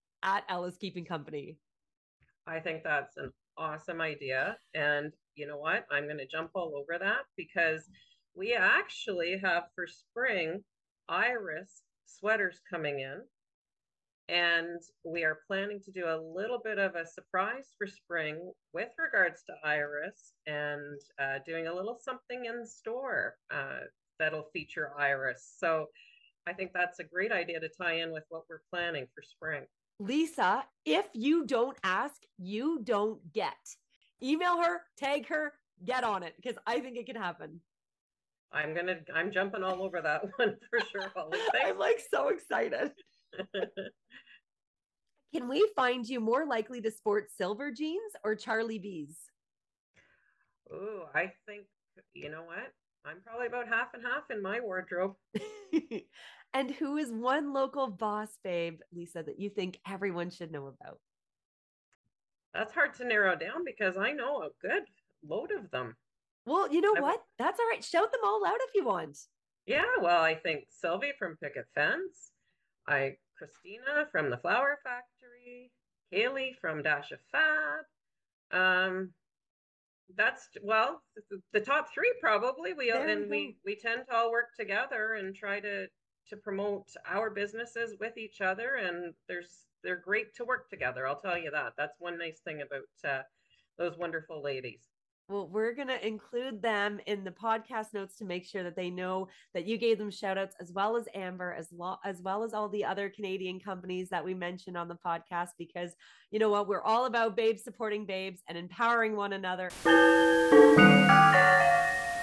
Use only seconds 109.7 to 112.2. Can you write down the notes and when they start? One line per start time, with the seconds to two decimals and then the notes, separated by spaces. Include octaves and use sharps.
109.85 E4 B4 A5 G6 G#6 G7
110.52 D4 D#4 A4 C5
110.76 D#3 G3 D#6 F#6 C#7 F7
111.09 G5 D6 F6 F#6 G#6
111.32 C#5 F#5 C#6 A6 A#6
111.60 F5 A#6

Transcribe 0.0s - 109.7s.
at Ella's Keeping Company. I think that's an awesome idea. And you know what? I'm going to jump all over that because we actually have for spring Iris sweaters coming in. And we are planning to do a little bit of a surprise for spring with regards to Iris and uh, doing a little something in store uh, that'll feature Iris. So I think that's a great idea to tie in with what we're planning for spring. Lisa, if you don't ask, you don't get. Email her, tag her, get on it because I think it can happen. I'm gonna I'm jumping all over that one for sure. I'm like so excited. can we find you more likely to sport silver jeans or Charlie B's? Oh, I think you know what? I'm probably about half and half in my wardrobe. and who is one local boss babe, Lisa, that you think everyone should know about? That's hard to narrow down because I know a good load of them. Well, you know I've... what? That's all right. Shout them all out if you want. Yeah, well, I think Sylvie from Picket Fence, I Christina from the Flower Factory, Kaylee from Dash of Fab, um, that's well the top three probably we there and we we tend to all work together and try to to promote our businesses with each other and there's they're great to work together i'll tell you that. That's one nice thing about uh, those wonderful ladies well, we're going to include them in the podcast notes to make sure that they know that you gave them shout outs as well as Amber, as, lo- as well as all the other Canadian companies that we mentioned on the podcast, because you know what? We're all about babes supporting babes and empowering one another.